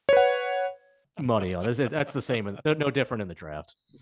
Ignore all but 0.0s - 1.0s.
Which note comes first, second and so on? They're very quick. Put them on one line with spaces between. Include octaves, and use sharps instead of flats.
C#5 B4 F#5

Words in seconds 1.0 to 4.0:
money on. It. That's the same, no different in the draft